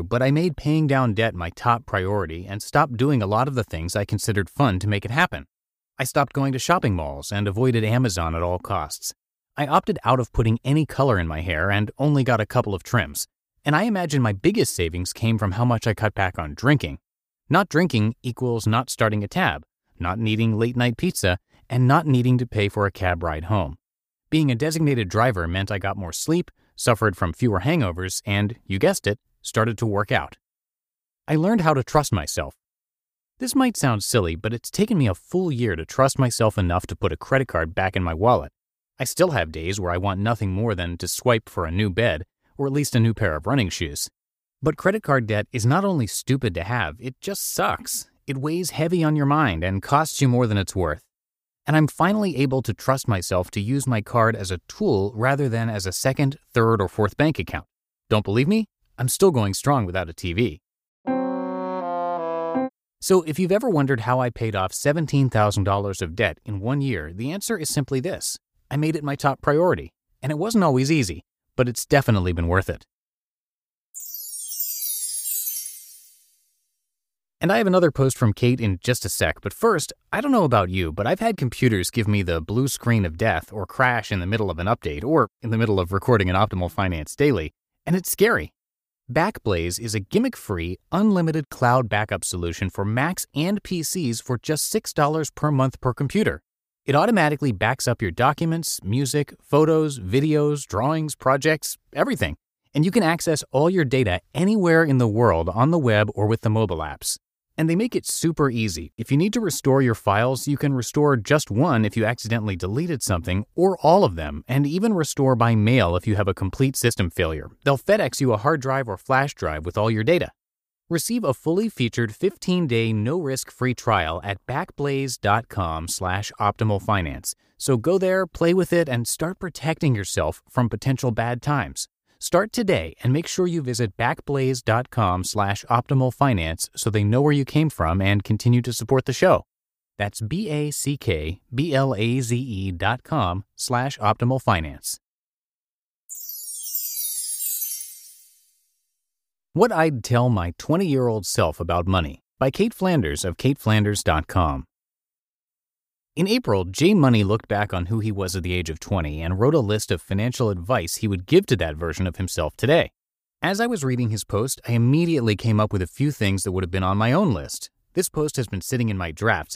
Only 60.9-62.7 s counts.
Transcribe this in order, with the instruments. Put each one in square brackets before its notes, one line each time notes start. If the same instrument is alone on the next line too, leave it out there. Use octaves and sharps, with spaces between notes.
[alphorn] F#3 [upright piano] C4
[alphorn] F3
E3
[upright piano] C4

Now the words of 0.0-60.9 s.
but I made paying down debt my top priority and stopped doing a lot of the things I considered fun to make it happen. I stopped going to shopping malls and avoided Amazon at all costs. I opted out of putting any color in my hair and only got a couple of trims. And I imagine my biggest savings came from how much I cut back on drinking. Not drinking equals not starting a tab, not needing late night pizza, and not needing to pay for a cab ride home. Being a designated driver meant I got more sleep, suffered from fewer hangovers, and, you guessed it, started to work out. I learned how to trust myself. This might sound silly, but it's taken me a full year to trust myself enough to put a credit card back in my wallet. I still have days where I want nothing more than to swipe for a new bed, or at least a new pair of running shoes. But credit card debt is not only stupid to have, it just sucks. It weighs heavy on your mind and costs you more than it's worth and I'm finally able to trust myself to use my card as a tool rather than as a second, third, or fourth bank account. Don't believe me? I'm still going strong without a TV.